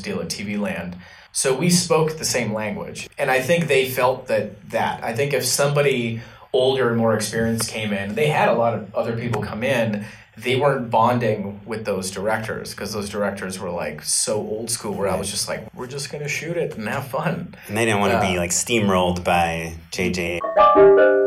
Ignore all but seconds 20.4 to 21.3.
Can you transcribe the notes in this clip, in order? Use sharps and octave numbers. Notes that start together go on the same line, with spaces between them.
E5 C#6
D5 D#5 F#5 G#5 A5 D6
D4 G4 D#5 E5
B4 C5 D#5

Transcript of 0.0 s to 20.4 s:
deal at TV Land. So we spoke the same language, and I think they felt that that. I think if somebody older and more experienced came in, they had a lot of other people come in. They weren't bonding with those directors because those directors were like so old school. Where I was just like, we're just gonna shoot it and have fun. And they didn't want to be Uh, like steamrolled by J.J.